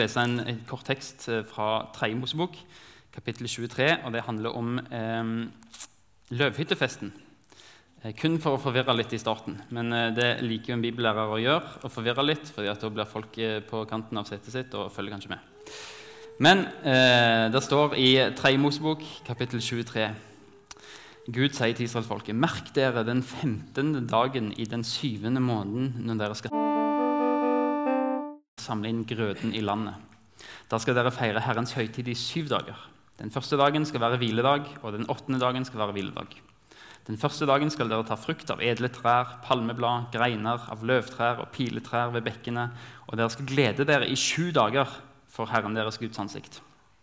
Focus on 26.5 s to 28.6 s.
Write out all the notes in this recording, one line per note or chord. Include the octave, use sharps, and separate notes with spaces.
A3 D4
A3
B3
B3
B3
C4